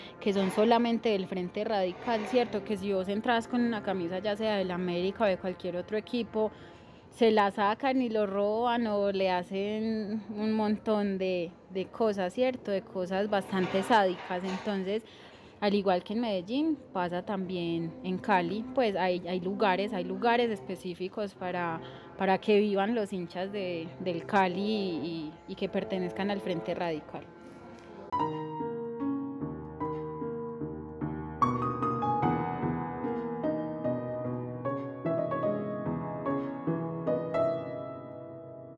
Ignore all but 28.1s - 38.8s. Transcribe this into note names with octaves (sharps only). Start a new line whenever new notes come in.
B5
D#3 A#5
A#3
C#4
D#2
D#3 B5
A#3
D#2
D#2
B2 C#6
D#6
A#3 D#6
G#5
E2 F#5
E2
A#3
D#4
B2 D#5
B2
C#3 C#5
E3 E5
D#5
C#5
G#3 D#5
E2
C#3 C#5
E3
B3 D#5
E5